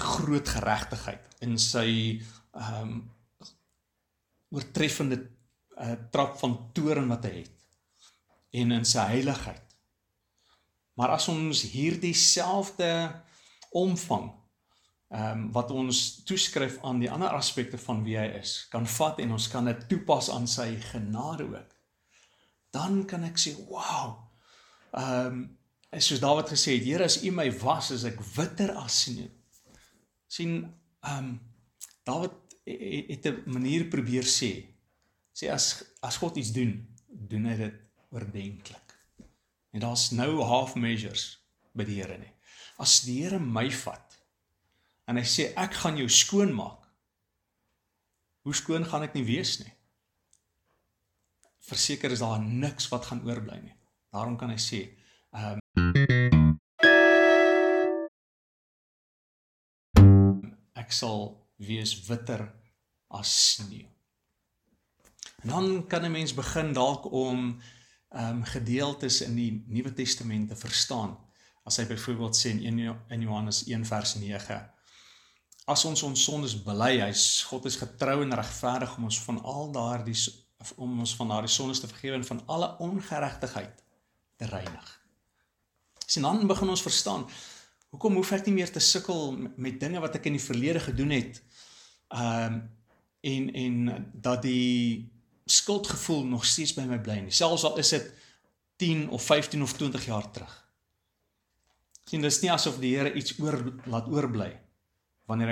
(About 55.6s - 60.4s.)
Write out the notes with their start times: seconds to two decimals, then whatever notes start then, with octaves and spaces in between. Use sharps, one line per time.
55.77 F2
55.95 C#3
56.09 B2
56.32 D#2
56.83 E4 F#4 D5 E5 G#6 A6
59.97 G2